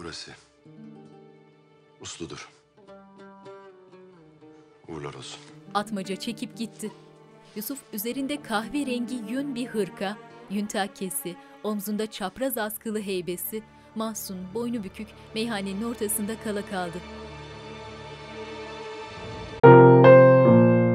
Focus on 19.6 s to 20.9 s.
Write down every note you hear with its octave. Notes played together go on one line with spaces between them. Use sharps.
C3 F3 A#4
C5
A#2 F3